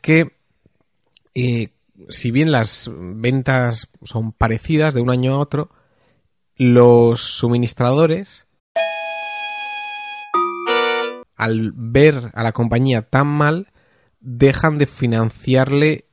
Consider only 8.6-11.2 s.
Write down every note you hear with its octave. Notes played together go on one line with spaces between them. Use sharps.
E5 G#5
F4 D6 D#6
B3 A#4 D5 F#5 A#5 D6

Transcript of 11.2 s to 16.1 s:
al ver a la compañía tan mal, dejan de financiarle,